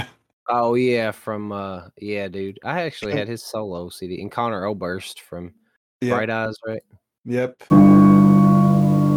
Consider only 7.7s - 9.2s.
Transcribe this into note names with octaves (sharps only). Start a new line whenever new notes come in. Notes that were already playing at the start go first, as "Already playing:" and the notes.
Already playing: G1 G2 E3 C#6